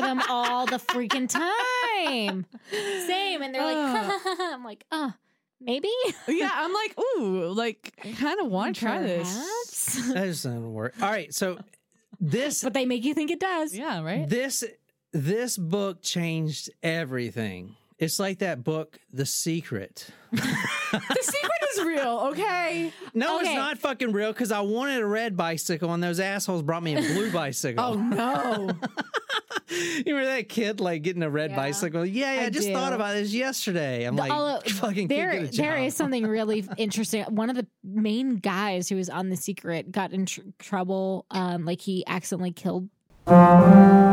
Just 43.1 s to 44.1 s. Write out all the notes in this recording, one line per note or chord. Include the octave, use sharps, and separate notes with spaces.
F3
G3